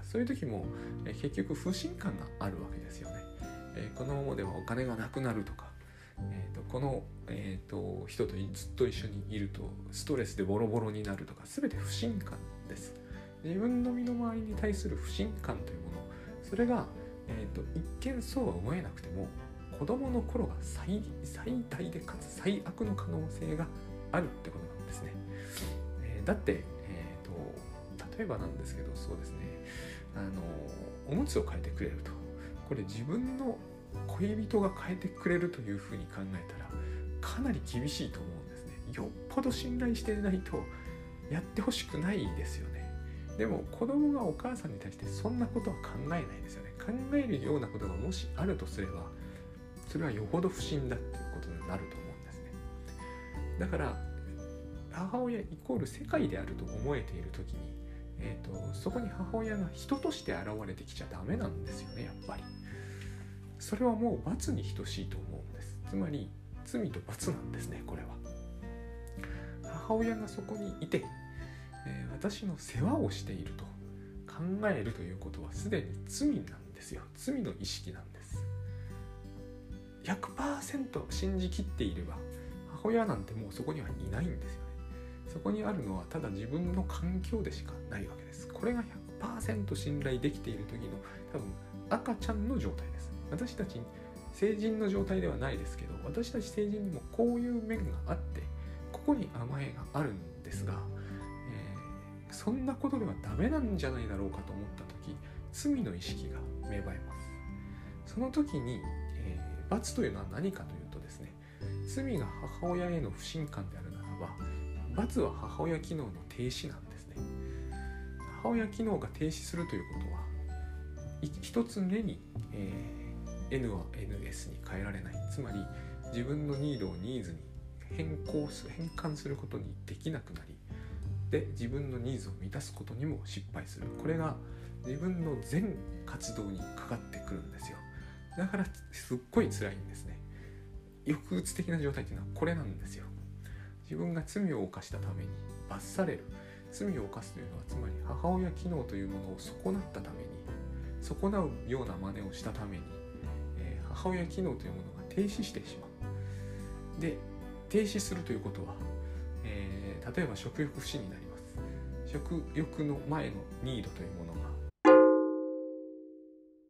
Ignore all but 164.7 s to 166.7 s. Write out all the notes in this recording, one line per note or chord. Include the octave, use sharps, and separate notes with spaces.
D#4 F#4 A4 C5